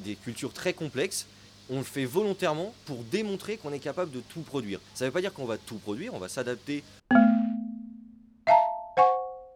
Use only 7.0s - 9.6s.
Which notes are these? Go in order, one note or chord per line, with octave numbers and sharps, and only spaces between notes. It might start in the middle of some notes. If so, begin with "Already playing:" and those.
A3 B3
E5 F5 A5 A#5
C5 F#5 G#5 C#6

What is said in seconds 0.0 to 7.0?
cultures très complexes. On le fait volontairement pour démontrer qu'on est capable de tout produire. Ça ne veut pas dire qu'on va tout produire, on va s'adapter